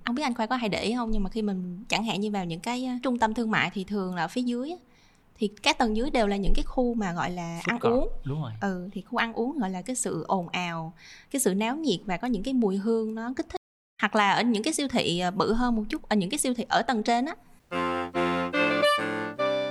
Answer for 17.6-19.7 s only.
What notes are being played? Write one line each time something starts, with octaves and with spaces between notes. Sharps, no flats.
F2 F3 C4 F4
F2 F3 C4 F4
A2 F3 D4 C5
D5
D5
A2 F3 D4
C3 G3 D4 D5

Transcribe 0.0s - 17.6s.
Không biết anh khoa có hay để ý không nhưng mà khi mình chẳng hạn như vào những cái ờ, trung tâm thương mại thì thường là ở phía dưới á, thì các tầng dưới đều là những cái khu mà gọi là Food ăn court. uống đúng rồi ừ thì khu ăn uống gọi là cái sự ồn ào cái sự náo nhiệt và có những cái mùi hương nó kích thích hoặc là ở những cái siêu thị ờ, bự hơn một chút ở những cái siêu thị ở tầng trên á